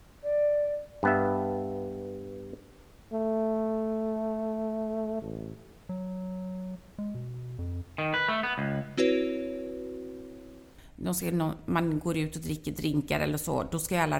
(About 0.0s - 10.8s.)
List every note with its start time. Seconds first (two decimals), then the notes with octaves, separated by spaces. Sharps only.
0.23 D5
1.03 G2 B3 E5
3.12 A3
5.22 A1
5.89 F#3
6.98 G#3
7.15 B2
7.58 F2
7.98 D#3
8.14 B4
8.28 A3
8.43 B3
8.58 C#2
8.97 C4 E4 F#4 B4 C#5